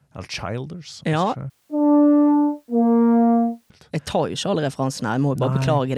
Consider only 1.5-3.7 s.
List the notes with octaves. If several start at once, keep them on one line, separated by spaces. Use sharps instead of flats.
D4
A#3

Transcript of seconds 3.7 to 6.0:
Jeg tar jo ikke alle referansene. Jeg må bare Nei, beklage deg.